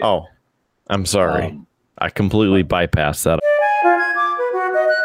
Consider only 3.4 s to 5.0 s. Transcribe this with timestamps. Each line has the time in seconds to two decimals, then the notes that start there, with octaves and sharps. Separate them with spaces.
3.41 D5
3.61 G#5
3.84 F4
3.98 G#6
4.16 D6
4.38 B4
4.53 F#4
4.74 D#5
4.89 F#6